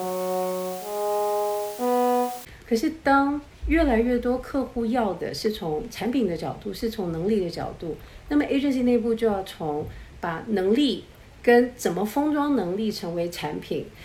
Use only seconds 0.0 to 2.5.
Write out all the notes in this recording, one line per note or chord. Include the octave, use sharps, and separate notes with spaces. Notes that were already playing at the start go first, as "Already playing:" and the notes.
Already playing: F#3
G#3
B3